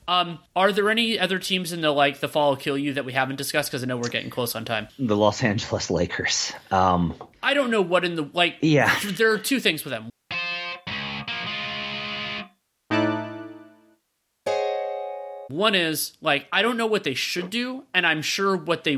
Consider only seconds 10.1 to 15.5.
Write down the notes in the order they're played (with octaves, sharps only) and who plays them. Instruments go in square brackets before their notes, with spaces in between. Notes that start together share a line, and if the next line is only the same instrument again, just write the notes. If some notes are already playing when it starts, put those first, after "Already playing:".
[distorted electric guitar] F4 C5
C#2 F#2
F3 A#3
G#3 F4
[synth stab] A2 D#4 E4 A5 D6 F#6
[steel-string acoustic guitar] G#4 C5 C#5 D#5 F#5 G#5